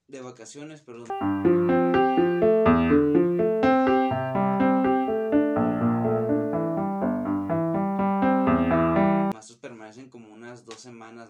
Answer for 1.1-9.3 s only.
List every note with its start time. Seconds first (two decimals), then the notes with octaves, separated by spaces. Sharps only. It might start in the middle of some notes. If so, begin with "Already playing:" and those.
Already playing: G4
1.21 G2
1.45 F3
1.69 C4
1.94 G4
2.17 F3
2.42 A3
2.66 E2
2.90 D3
3.15 F3
3.39 A3
3.63 C4
3.87 G4
4.11 C3
4.35 G3
4.60 C4
4.84 G4
5.08 A3
5.32 D4
5.56 A#1
5.81 A#2
6.04 A3
6.29 D4
6.53 E3
6.77 G3
7.02 G1
7.25 G2
7.49 E3
7.74 G3
7.99 G3
8.22 C4
8.47 E2
8.71 E3
8.96 G3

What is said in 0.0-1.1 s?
de vacaciones, pero los